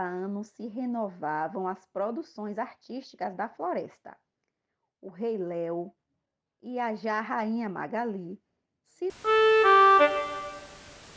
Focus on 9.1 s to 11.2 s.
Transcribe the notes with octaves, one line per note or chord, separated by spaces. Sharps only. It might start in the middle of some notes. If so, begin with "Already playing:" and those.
A4
G4
D4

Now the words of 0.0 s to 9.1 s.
ano se renovavam as produções artísticas da floresta. O rei Léo e a já rainha Magali se